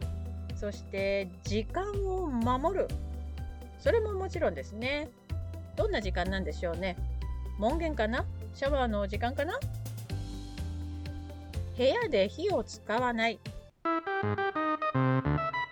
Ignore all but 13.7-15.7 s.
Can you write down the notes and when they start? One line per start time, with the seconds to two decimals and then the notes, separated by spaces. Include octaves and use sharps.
13.85 E4
14.07 G4
14.23 G#2
14.38 G4
14.56 D#4
14.82 D#5
14.95 C3
15.25 D2
15.38 E5
15.53 B5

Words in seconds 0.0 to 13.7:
そして時間を守る。それももちろんですね。どんな時間なんでしょうね。門限かな？シャワーの時間かな？部屋で火を使わない。